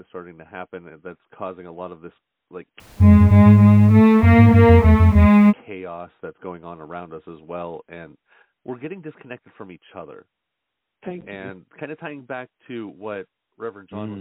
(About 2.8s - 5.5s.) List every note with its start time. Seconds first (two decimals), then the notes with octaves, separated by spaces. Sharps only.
3.00 F#2 G#3
3.10 F2
3.20 F#2
3.30 G2 G#3
3.45 G#2
3.61 G#3
3.91 A3
4.23 F#2 A#3
4.38 G#2
4.53 G2 A#3
4.69 F2
4.84 E2 A3
4.99 F2
5.15 E2 G#3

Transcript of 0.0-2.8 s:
is starting to happen and that's causing a lot of this like